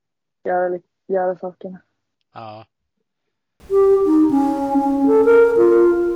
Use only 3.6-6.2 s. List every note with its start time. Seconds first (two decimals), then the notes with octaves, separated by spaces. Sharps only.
3.71 G4
4.06 D#4
4.31 C#4
4.78 C#4
5.07 A4
5.25 A#4
5.57 F4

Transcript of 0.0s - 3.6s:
göra, göra sakerna. Ja.